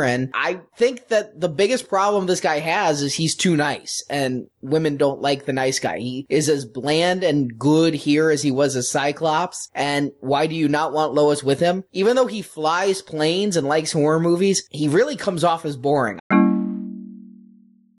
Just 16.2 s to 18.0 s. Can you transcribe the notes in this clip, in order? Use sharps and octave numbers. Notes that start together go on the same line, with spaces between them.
G3 A#3 C#4 E4